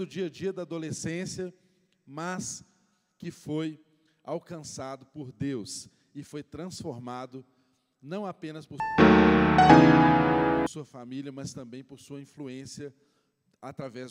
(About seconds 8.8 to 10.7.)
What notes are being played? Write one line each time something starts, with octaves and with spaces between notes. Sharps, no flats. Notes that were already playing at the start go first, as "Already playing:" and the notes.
Already playing: A5
D#2 D#3 F#3 A3
F#5
C#3 E3 B3 D#4 G#5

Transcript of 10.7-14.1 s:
sua família, mas também por sua influência através